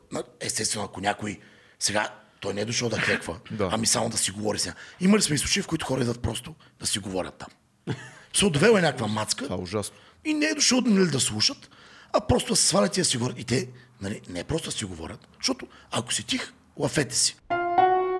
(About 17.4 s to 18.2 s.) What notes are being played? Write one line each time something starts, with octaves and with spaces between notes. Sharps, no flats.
F4 F5
F#4 F#5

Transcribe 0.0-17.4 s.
Но, Естествено, ако някой сега той не е дошъл да хеква, Да. ами само да си говори сега. Има ли сме и случаи, в които хора идват просто да си говорят там? Се отвела е някаква мацка Това е ужасно. и не е дошъл нали, да слушат, а просто да се свалят и да си говорят. И те нали, не е просто да си говорят, защото ако си тих, лафете си.